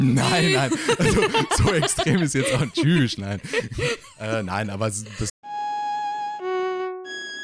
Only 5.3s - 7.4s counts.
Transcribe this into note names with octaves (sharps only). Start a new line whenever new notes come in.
G#5
F#4
G#6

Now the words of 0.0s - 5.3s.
Nein, nein, also, so extrem ist jetzt auch tschüss, nein. Äh, nein, aber das